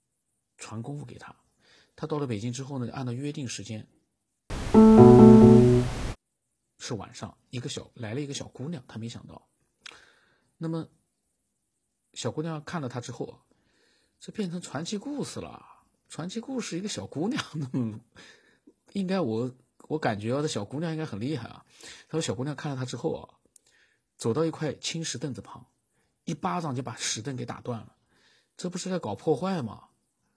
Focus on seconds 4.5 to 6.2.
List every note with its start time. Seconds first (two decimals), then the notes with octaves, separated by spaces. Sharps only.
4.74 A3
4.98 B2
5.19 A3
5.41 B2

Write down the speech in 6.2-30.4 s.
是晚上，一个小来了一个小姑娘，他没想到，那么小姑娘看了他之后，这变成传奇故事了。传奇故事一个小姑娘，应该我我感觉，这小姑娘应该很厉害啊。他说小姑娘看了他之后啊，走到一块青石凳子旁，一巴掌就把石凳给打断了，这不是在搞破坏吗？